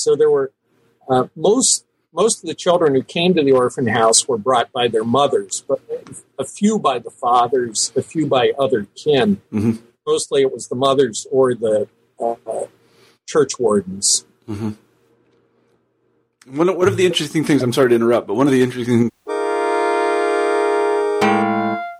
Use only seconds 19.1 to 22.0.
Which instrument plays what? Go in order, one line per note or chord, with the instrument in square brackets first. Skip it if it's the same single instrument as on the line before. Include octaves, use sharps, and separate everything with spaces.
[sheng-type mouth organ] D#4 A#4 D6 [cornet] F4 [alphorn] G#4
[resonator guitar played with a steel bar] A2 G#3 G5 [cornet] F5